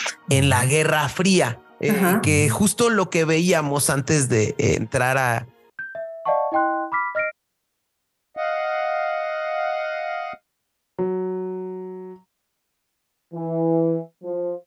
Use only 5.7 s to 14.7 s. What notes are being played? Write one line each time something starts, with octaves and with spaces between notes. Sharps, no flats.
G6
E5
D5 D#5 F5 F#5 A5 C#6
E4 D#5 G5 C6 F#6
B5 D6 F6 B6
D#5 F6 A#6 C7 D7
D#5 F5 F#5
F#3
E3
F3